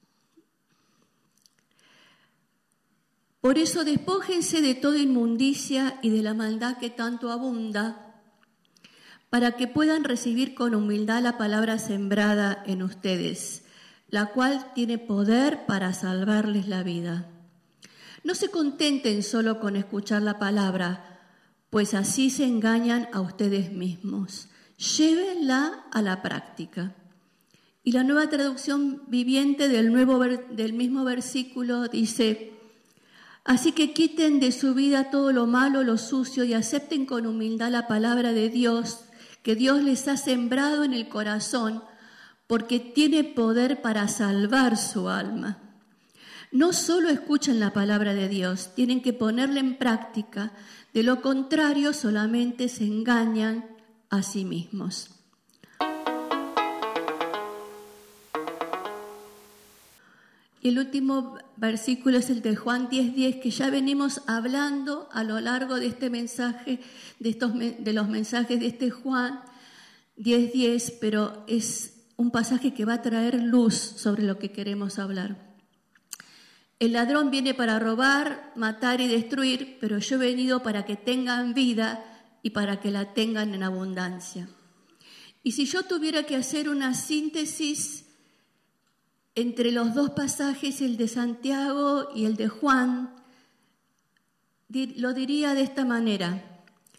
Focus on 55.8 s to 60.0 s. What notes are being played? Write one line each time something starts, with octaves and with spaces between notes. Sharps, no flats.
D#4 F#4
B3 D#4
C#4 E4
E4 G#4
A3
E3
D#3
E3
G#3
D#3
E3
E3
F#3
G#3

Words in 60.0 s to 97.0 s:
Y el último versículo es el de Juan 10:10, 10, que ya venimos hablando a lo largo de este mensaje, de, estos, de los mensajes de este Juan 10:10, 10, pero es un pasaje que va a traer luz sobre lo que queremos hablar. El ladrón viene para robar, matar y destruir, pero yo he venido para que tengan vida y para que la tengan en abundancia. Y si yo tuviera que hacer una síntesis entre los dos pasajes, el de Santiago y el de Juan, lo diría de esta manera.